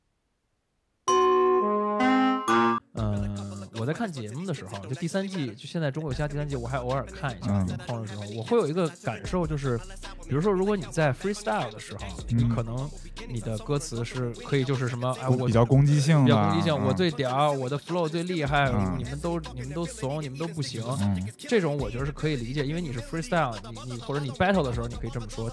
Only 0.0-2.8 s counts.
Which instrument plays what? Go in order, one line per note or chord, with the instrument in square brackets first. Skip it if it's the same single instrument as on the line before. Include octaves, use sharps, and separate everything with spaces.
[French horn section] B3 F#4 [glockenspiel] C6
[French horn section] G#3
[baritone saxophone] C4
[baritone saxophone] A#2 [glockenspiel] D6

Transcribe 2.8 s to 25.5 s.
嗯、我在看节目的时候，就第三季，就现在中国有嘻哈第三季，我还偶尔看一下嗯有空的时候，我会有一个感受，就是 比如说，如果你在 freestyle 的时候，你嗯可能 你的歌词是可以就是什么，哎，我比较攻击性，比较攻击性，嗯我最屌，我的 flow 最厉害，嗯你们都你们都怂，你们都不行。嗯这种我觉得是可以理解，因为你是 freestyle，你你或者你 battle 的时候你可以这么说。